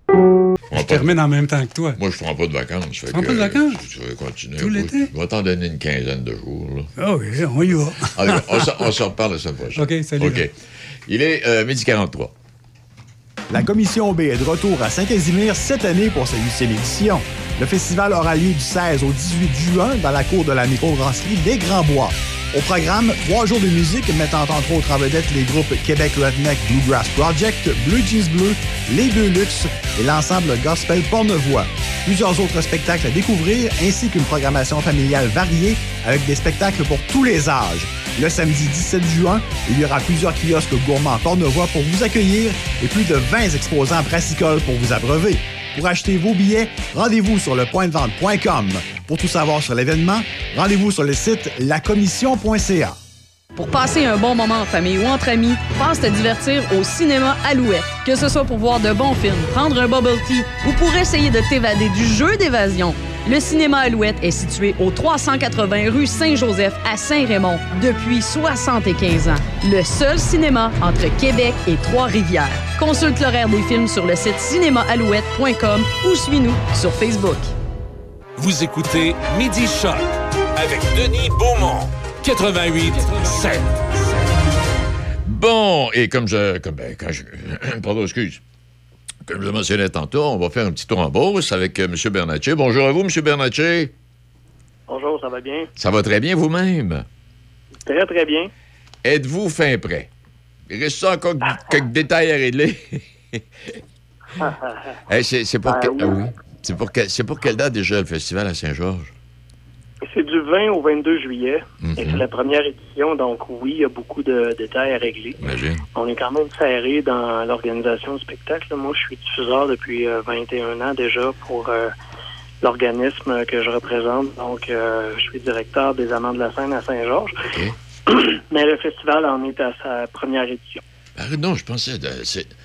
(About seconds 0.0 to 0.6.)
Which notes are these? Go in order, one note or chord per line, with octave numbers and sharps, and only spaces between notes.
G4
F#3 F#4